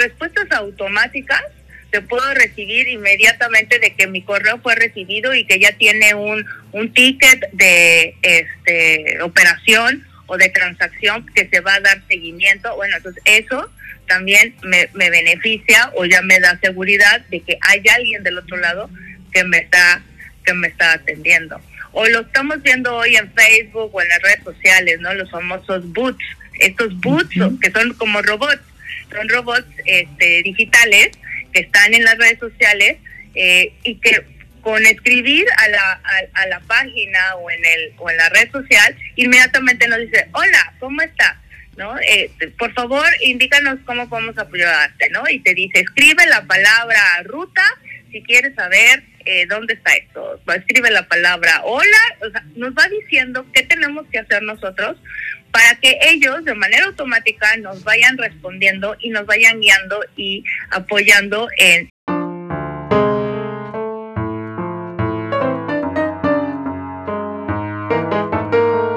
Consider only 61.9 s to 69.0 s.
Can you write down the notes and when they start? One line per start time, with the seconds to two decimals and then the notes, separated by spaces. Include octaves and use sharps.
62.08 F3 D4
62.50 D2
62.91 C3 G#3 G#4
63.33 A3
63.74 A3
64.16 A2
64.58 F3
64.99 A2
65.32 C#5
65.40 E3 C4 C5
65.68 D4 D5
65.83 F#2
65.96 D#4 D#5
66.23 C#3 D4 D5
66.66 F#2
67.08 G#3
67.48 G#2
67.90 E3 A#3 A#4
68.11 G#3 G#4
68.32 G#2 A3 A4
68.52 A#3 A#4
68.73 A3